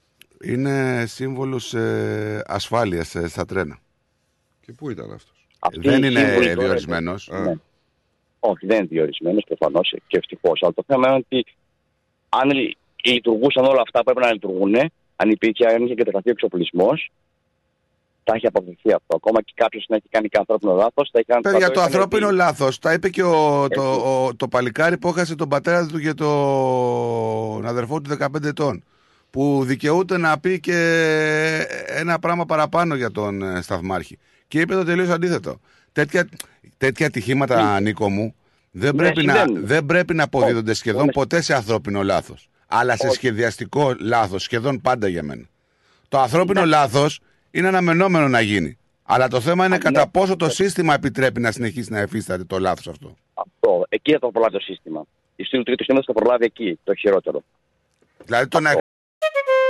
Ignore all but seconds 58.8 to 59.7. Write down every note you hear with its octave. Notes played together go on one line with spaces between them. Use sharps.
D#5
C#5
C5